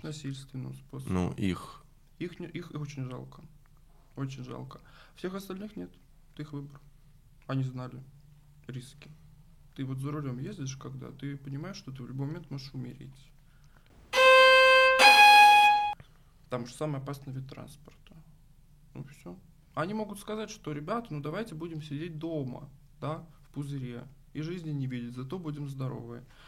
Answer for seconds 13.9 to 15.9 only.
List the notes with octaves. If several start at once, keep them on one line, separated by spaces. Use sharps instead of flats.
C5
G#5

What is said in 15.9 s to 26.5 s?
Там же самый опасный вид транспорта. Ну все. Они могут сказать, что, ребята, ну давайте будем сидеть дома, да, в пузыре, и жизни не видеть, зато будем здоровы.